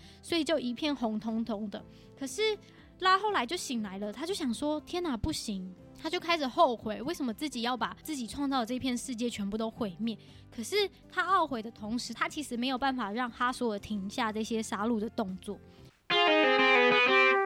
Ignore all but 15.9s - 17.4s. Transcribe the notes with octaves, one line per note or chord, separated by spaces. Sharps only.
F4 G#4
D#4
C4
C4
B3
B3
C4 G4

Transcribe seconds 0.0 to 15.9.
所以就一片红彤彤的。可是拉后来就醒来了，他就想说：天哪，不行！他就开始后悔，为什么自己要把自己创造的这片世界全部都毁灭？可是他懊悔的同时，他其实没有办法让哈索尔停下这些杀戮的动作。